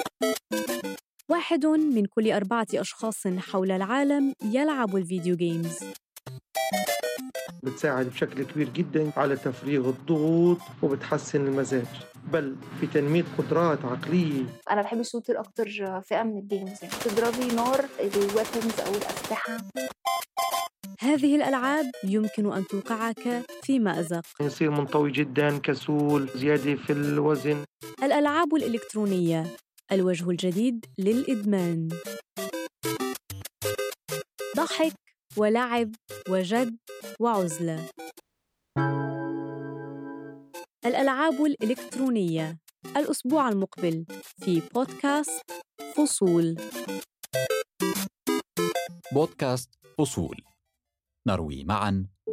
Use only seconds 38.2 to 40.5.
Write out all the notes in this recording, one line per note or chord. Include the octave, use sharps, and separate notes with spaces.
C#3 C#4 E4 A4 G6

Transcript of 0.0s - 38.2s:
واحد من كل أربعة أشخاص حول العالم يلعب ال video games بتساعد بشكل كبير جدا على تفريغ الضغوط وبتحسن المزاج. بل في تنمية قدرات عقلية. أنا بحب ال shooter أكتر فئة من ال games يعني تضربي نار ال weapons أو الأسلحة. هذه الألعاب يمكن أن توقعك في مأزق يصير منطوي جدا كسول زيادة في الوزن. الألعاب الإلكترونية الوجه الجديد للإدمان. ضحك. ولعب وجد وعزلة